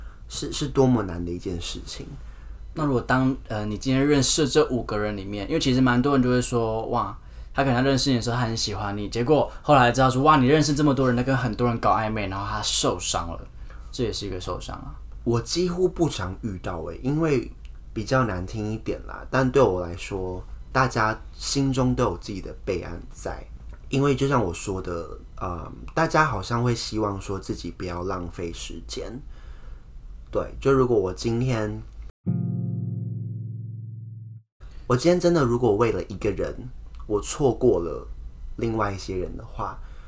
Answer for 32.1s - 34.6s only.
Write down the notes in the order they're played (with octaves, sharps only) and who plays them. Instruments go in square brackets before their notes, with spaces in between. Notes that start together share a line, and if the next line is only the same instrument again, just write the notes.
[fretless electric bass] A2 C3 F3 G#3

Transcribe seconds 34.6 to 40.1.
我今天真的如果为了一个人，我错过了另外一些人的话，